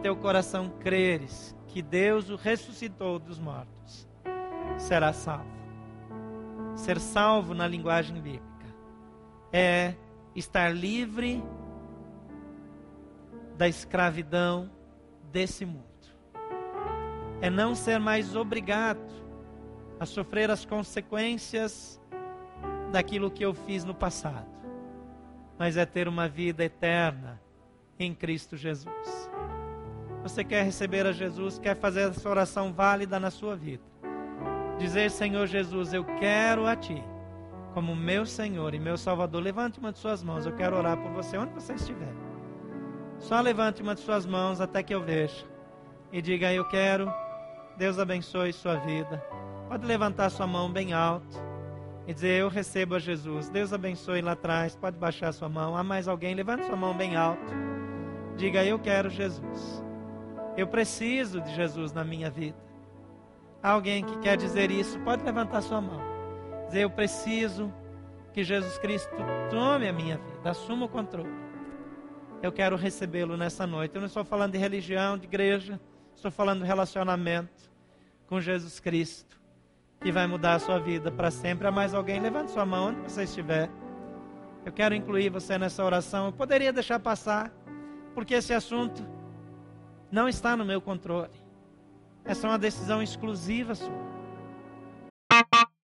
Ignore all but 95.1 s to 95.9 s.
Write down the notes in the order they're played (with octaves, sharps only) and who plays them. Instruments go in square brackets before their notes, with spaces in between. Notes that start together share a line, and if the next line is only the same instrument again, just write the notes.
[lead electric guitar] A#3
A#3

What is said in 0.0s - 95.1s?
teu coração creres que Deus o ressuscitou dos mortos, será salvo. Ser salvo na linguagem bíblica é estar livre da escravidão desse mundo. É não ser mais obrigado a sofrer as consequências daquilo que eu fiz no passado, mas é ter uma vida eterna em Cristo Jesus. Você quer receber a Jesus, quer fazer essa oração válida na sua vida. Dizer, Senhor Jesus, eu quero a Ti como meu Senhor e meu Salvador. Levante uma de suas mãos, eu quero orar por você onde você estiver. Só levante uma de suas mãos até que eu veja. E diga, eu quero. Deus abençoe sua vida. Pode levantar sua mão bem alto e dizer: Eu recebo a Jesus. Deus abençoe lá atrás. Pode baixar sua mão. Há mais alguém? Levante sua mão bem alto. Diga: Eu quero Jesus. Eu preciso de Jesus na minha vida. Há alguém que quer dizer isso? Pode levantar sua mão. Dizer: Eu preciso que Jesus Cristo tome a minha vida, assuma o controle. Eu quero recebê-lo nessa noite. Eu não estou falando de religião, de igreja. Estou falando de relacionamento com Jesus Cristo que vai mudar a sua vida para sempre. Há mais alguém? Levante sua mão onde você estiver. Eu quero incluir você nessa oração. Eu poderia deixar passar, porque esse assunto não está no meu controle. Essa é uma decisão exclusiva sua.